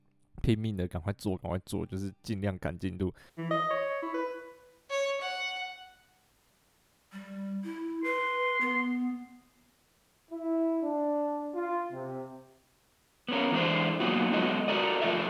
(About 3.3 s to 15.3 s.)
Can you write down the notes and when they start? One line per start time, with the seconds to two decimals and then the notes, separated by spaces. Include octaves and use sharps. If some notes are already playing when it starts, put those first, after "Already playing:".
3.38 E3
3.51 D#5
3.71 C#5
4.03 E4
4.14 B4
4.90 C#5
5.21 F#5
7.12 G3
7.64 E4
8.04 B4 C6
8.61 B3
10.32 E4
10.83 D4
11.55 F4
11.92 C3
13.29 B3 C#4 A#4
13.52 E3 G#3 A3 D4 C5
14.00 F#3 A#3 B3 D#4 F4 F#4
14.32 F#3 G#3 B3 A4 D#5
14.68 F#4 A4 A#4 D5 D#5
15.02 F3 A3 F4 A4 A#4 E5